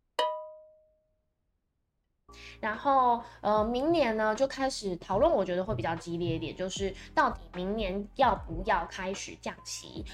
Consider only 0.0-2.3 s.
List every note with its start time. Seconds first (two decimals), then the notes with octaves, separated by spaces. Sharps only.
0.19 D#5 B5